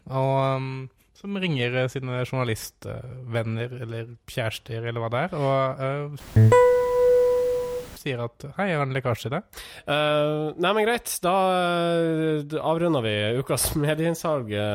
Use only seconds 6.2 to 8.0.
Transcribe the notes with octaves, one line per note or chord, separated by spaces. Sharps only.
A2
B4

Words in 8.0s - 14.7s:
sier at 'hei, jeg har en lekkasje i det'. Uh, nei, men greit. Da uh, avrunder vi ukas medieinnsalg